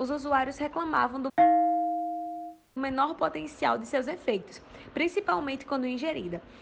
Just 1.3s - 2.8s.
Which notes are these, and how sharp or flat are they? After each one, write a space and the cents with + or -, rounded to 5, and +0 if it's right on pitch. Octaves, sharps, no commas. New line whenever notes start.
D#4 +45 F5 +0